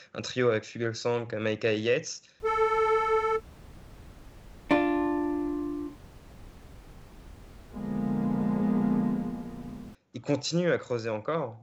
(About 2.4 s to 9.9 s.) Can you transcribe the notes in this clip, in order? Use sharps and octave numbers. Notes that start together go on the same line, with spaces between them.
A4
D4 F4
A#2 D3 F3 G#3 A#3 B3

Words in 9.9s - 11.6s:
ils continuent à creuser encore.